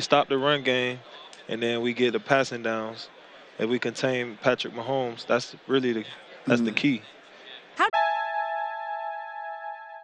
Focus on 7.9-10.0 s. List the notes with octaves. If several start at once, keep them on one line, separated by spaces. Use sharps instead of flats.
E5 G#5 A5